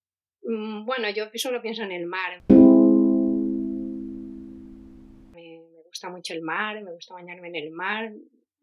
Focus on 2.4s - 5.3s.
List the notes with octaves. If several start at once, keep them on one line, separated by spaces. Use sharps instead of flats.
G#3 C4 E4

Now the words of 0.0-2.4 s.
Mm, bueno, yo solo pienso en el mar.